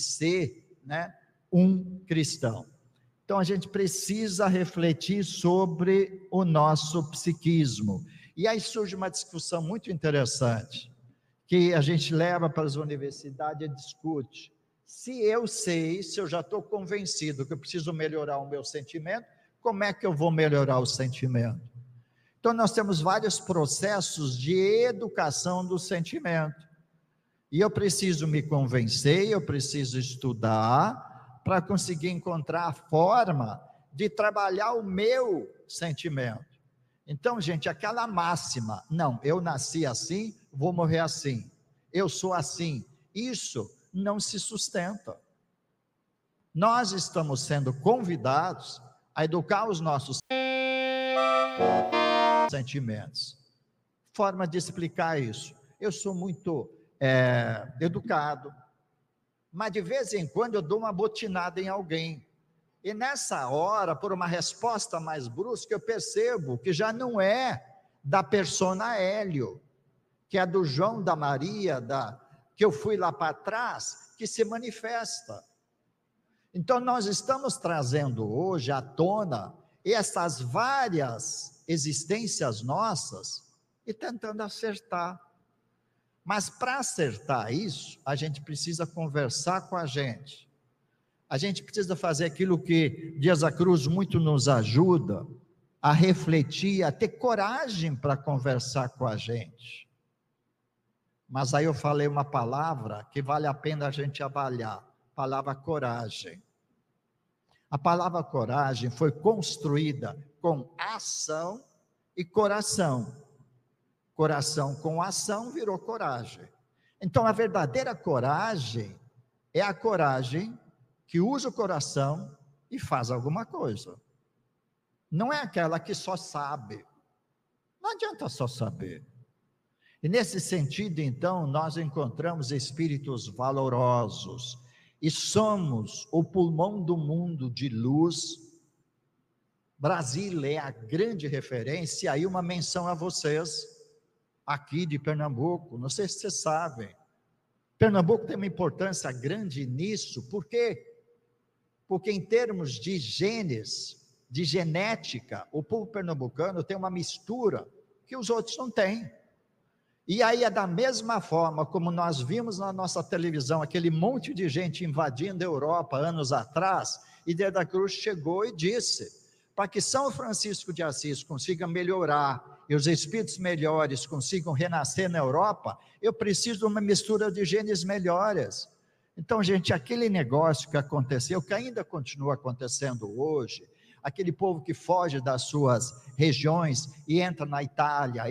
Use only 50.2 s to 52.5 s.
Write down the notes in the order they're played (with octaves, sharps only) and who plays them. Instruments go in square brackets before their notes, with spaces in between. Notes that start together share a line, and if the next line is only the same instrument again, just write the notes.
[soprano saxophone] C4
[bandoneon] E5 D6
F#2 A#2 F#3
[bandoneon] A#3 D#4 [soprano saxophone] F4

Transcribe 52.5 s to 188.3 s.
sentimentos. Forma de explicar isso. Eu sou muito é, educado, mas de vez em quando eu dou uma botinada em alguém. E nessa hora, por uma resposta mais brusca, eu percebo que já não é da persona Hélio, que é do João, da Maria, da que eu fui lá para trás, que se manifesta. Então, nós estamos trazendo hoje à tona essas várias existências nossas e tentando acertar. Mas para acertar isso, a gente precisa conversar com a gente. A gente precisa fazer aquilo que Dias a Cruz muito nos ajuda a refletir, a ter coragem para conversar com a gente. Mas aí eu falei uma palavra que vale a pena a gente avaliar, palavra coragem. A palavra coragem foi construída com ação e coração. Coração com ação virou coragem. Então, a verdadeira coragem é a coragem que usa o coração e faz alguma coisa. Não é aquela que só sabe. Não adianta só saber. E nesse sentido, então, nós encontramos espíritos valorosos, e somos o pulmão do mundo de luz. Brasília é a grande referência, aí uma menção a vocês, aqui de Pernambuco, não sei se vocês sabem. Pernambuco tem uma importância grande nisso, por quê? Porque em termos de genes, de genética, o povo pernambucano tem uma mistura que os outros não têm. E aí é da mesma forma como nós vimos na nossa televisão aquele monte de gente invadindo a Europa anos atrás, e da Cruz chegou e disse: para que São Francisco de Assis consiga melhorar e os espíritos melhores consigam renascer na Europa, eu preciso de uma mistura de genes melhores. Então, gente, aquele negócio que aconteceu, que ainda continua acontecendo hoje, aquele povo que foge das suas regiões e entra na Itália,